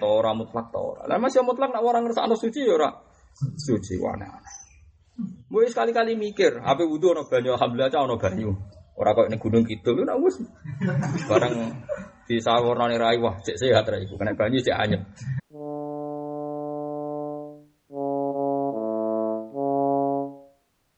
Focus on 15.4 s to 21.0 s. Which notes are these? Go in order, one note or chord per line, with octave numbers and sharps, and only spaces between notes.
D3
C#3
C#3
A2
C#3